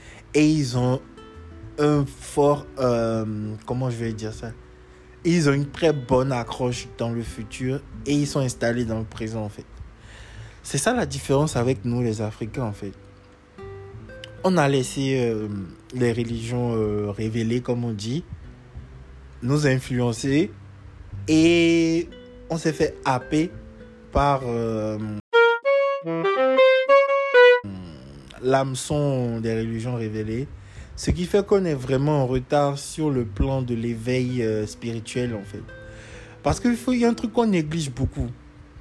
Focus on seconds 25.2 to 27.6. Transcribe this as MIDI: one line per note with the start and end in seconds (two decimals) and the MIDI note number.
25.33 25.53 70
25.64 25.97 73
26.05 26.21 52
26.24 26.36 67
26.36 26.54 60
26.57 26.80 72
26.89 27.01 73
27.08 27.33 73
27.34 27.54 71